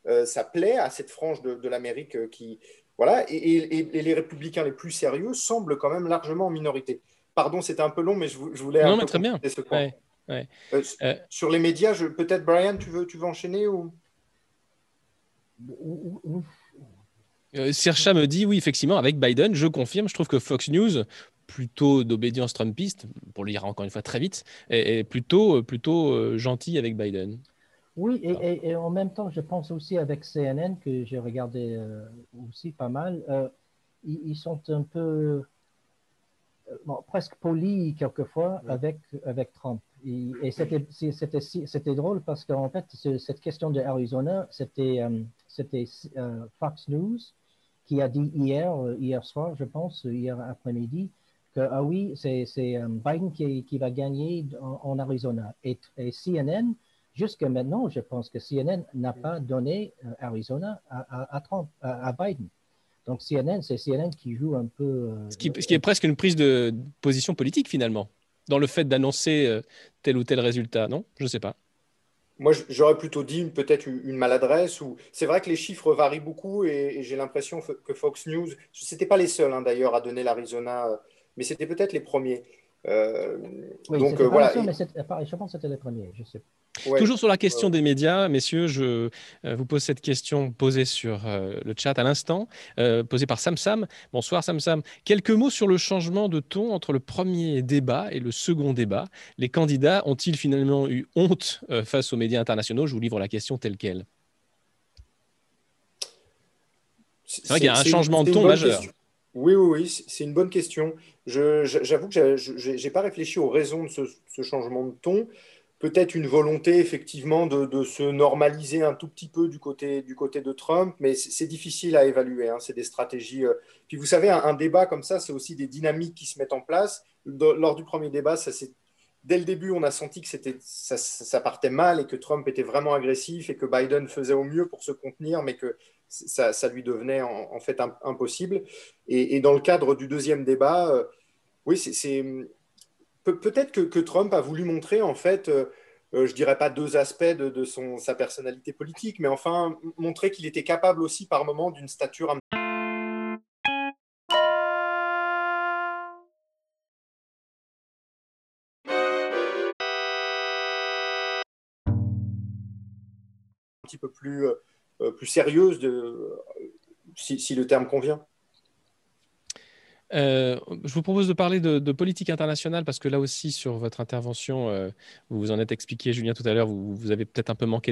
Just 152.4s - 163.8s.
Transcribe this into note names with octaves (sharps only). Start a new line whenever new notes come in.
A3 F4
C#4 G#5
F4 D#5 B5 F#7
D4 F#4 C5 D#5 F#5
F4 G4 A#4 B4 C#5 D5
G4 B4 E5 F#5 D#6
G2 A#2